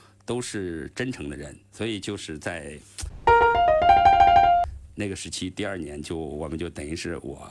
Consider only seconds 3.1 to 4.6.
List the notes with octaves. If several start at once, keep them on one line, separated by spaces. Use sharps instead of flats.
A#4 A#5
A#4 A#5
F5
D#5
F5
G5
F5
G5
F5
G5
F5
G5
F5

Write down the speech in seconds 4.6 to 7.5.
那个时期，第二年就我们就等于是我